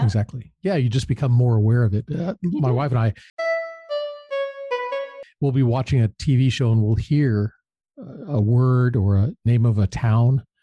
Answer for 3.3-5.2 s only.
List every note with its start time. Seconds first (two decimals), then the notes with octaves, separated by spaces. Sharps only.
3.39 E5
3.90 D5
4.31 C#5
4.71 B4
4.92 C#5